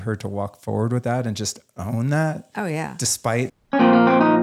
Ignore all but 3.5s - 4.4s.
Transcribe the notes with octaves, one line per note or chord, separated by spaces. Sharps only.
C#4
A#2 F3 A#3 C4
A#3
C4
D#4